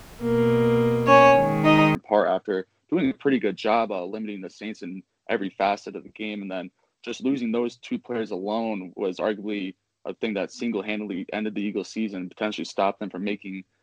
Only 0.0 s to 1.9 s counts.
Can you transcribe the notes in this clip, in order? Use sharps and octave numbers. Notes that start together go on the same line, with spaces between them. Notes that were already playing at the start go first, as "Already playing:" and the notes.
B2 A#3
C#4 C#5
D#3 G#3
D#4 D#5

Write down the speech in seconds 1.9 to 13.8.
apart after doing a pretty good job uh, limiting the Saints in every facet of the game. And then just losing those two players alone was arguably a thing that single-handedly ended the Eagles' season and potentially stopped them from making